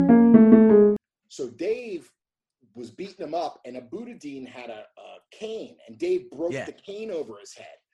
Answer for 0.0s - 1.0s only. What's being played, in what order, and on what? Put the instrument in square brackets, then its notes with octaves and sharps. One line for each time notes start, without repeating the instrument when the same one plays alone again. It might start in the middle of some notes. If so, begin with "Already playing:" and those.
Already playing: [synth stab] F3 C#4
[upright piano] A#3
A3
A3
G#3